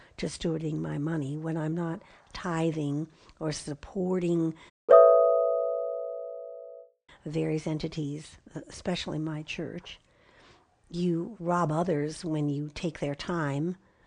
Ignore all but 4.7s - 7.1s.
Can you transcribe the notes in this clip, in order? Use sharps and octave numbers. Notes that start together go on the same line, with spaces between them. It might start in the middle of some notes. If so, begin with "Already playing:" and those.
A4 B4 C#5 E5 D#6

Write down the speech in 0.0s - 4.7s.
to stewarding my money, when I'm not tithing or supporting